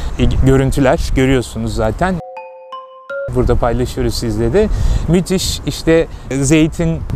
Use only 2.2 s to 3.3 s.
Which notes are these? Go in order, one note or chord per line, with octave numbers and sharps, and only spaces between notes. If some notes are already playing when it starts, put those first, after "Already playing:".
Already playing: C5 F#5
A5
C6
C#5 F6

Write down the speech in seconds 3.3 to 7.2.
Burada paylaşıyoruz sizle de. Müthiş işte Zeytin